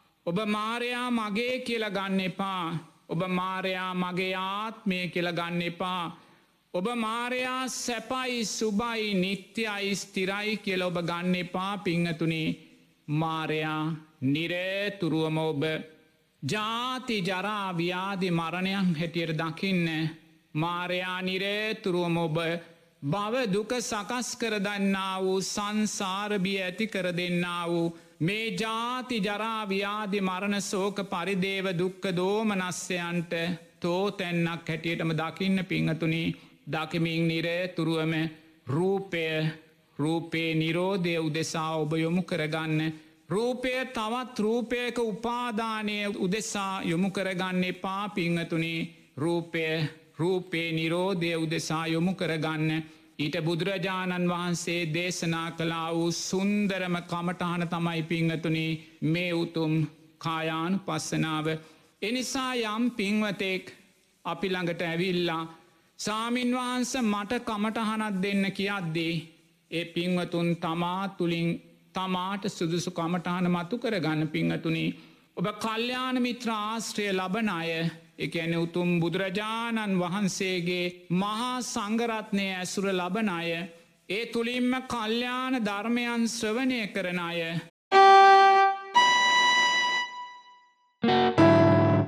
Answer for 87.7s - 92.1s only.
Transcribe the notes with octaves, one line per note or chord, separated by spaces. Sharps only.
G4
B5
A#3 F#4
G#2 D3 F#3 E4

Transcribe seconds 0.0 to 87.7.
ඔබ මාරයා මගේ කියල ගන්න එපා. ඔබ මාරයා මගේ ආත්මය කියල ගන්න එපා. ඔබ මාරයා සැපයි සුබයි නිත්‍යයි ස්තිරයි කියල ඔබ ගන්න එපා පිංහතුනේ. මාරයා නිරේතුරුවම ඔබ. ජාති ජරා ව්‍යාධි මරණයන් හැටියට දකින්න. මාරයා නිරේතුරුවම ඔබ. බව දුක සකස් කර දන්නා වූ සංසාරබිය ඇති කර දෙන්නා වූ මේ ජාති ජරාව්‍යාධි මරණ සෝක පරිදේව දුක්ක දෝමනස්්‍යයන්ට තෝතැන්නක් හැටියටම දකින්න පිංහතුනි. දකිමින් නිරේ තුරුවම රූපය රූපේ නිරෝධය උදෙසා ඔබ යොමු කරගන්න. රූපය තවත් රූපයක උපාදානය උදෙසා යොමු කරගන්න එපා පිංහතුනි. රූපය රූපේ නිරෝධය උදෙසා යොමු කරගන්න. ඊට බුදුරජාණන් වහන්සේ දේශනා කලා වූ සුන්දරම කමටහන තමයි පිංහතුනි මේ උතුම් කායානු පස්සනාව. එනිසා යම් පින්වතෙක් අපි ළඟට ඇවිල්ලා සාමීන් වහන්ස මට කමටහනත් දෙන්න කියද්දී ඒ පින්වතුන් තමා තුළින් තමාට සුදුසු කමටහන මතු කරගන්න පිංහතුනි ඔබ කල්්‍යාන මිත්‍රාශ්‍රය ලබන අය එකැන උතුම් බුදුරජාණන් වහන්සේගේ මහා සංගරත්නය ඇසුර ලබන අය ඒ තුළින්ම කල්්‍යාන ධර්මයන් ශ්‍රවණය කරන අය